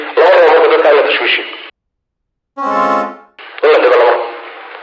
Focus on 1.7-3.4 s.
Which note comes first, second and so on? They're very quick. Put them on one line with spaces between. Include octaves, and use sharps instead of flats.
C#4 C4 G#3 A4 F4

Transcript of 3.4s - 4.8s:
in la dhibo lama